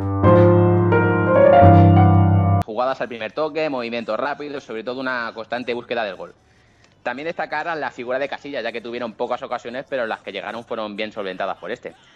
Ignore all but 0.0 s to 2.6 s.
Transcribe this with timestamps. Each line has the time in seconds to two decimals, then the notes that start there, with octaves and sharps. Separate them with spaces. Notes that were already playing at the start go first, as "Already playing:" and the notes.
Already playing: G2
0.23 G#2 F3 C5
0.92 A#4
1.27 C5
1.36 C#5
1.44 D5
1.53 F5
1.61 G2 E3
1.96 F#5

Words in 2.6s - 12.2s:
Jugadas al primer toque, movimientos rápidos, sobre todo una constante búsqueda del gol. También destacar a la figura de Casillas, ya que tuvieron pocas ocasiones, pero las que llegaron fueron bien solventadas por este.